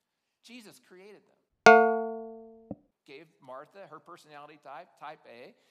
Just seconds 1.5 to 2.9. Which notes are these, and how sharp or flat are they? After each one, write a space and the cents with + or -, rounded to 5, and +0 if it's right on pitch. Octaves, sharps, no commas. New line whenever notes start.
A3 +40 F5 +40